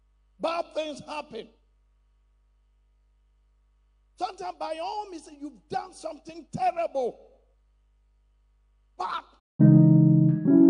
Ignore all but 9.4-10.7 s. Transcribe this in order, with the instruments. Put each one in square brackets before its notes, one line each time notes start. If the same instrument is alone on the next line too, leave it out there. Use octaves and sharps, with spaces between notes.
[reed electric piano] C#3 E3 G#3 D#4
F#3 C#4 E4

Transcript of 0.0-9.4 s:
Bad things happen. Sometimes, by all means, you've done something terrible. But